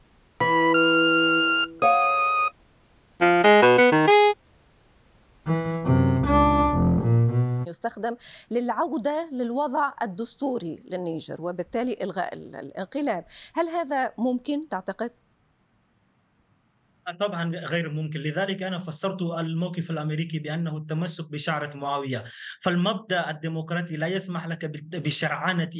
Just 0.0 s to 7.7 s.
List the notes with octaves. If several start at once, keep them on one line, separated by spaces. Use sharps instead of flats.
E3 B5
F6
C#5 F5 F#5 D#6
F3
G#3
B2
B3
D#3
G#4
E3
F#2 C3
C#2 D4
F1
A#2
B2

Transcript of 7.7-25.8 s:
يستخدم للعودة للوضع الدستوري للنيجر وبالتالي إلغاء الانقلاب هل هذا ممكن تعتقد؟ طبعا غير ممكن. لذلك أنا فسرت الموقف الأمريكي بأنه التمسك بشعرة معاوية. فالمبدأ الديمقراطي لا يسمح لك بشرعنة